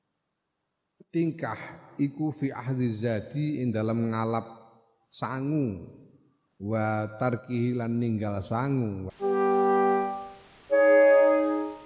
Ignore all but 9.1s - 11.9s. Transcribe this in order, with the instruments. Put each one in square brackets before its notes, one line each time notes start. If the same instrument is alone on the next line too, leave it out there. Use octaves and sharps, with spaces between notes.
[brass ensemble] G3 B3 G4
[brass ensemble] D#4 G#4 [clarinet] C#5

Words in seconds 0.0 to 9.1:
tingkah iku fi ahdi zati ing dalam ngalap sangu wa tarkihi lan ninggal sangu.